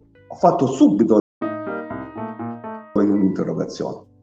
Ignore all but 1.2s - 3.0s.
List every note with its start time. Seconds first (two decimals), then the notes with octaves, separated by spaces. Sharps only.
1.41 A2 D#4
1.67 G3 A#3
1.90 C2
2.15 A#2 A3
2.39 A#2
2.64 A3